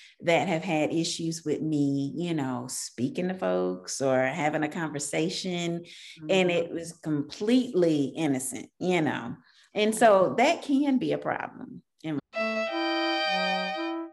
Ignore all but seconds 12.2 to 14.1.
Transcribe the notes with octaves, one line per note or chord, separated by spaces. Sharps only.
A3 E5
E4 D#5 G5
F#3
E4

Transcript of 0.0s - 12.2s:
that have had issues with me, you know, speaking to folks or having a conversation, mm-hmm. and it was completely innocent, you know. And so that can be a problem in mm-hmm.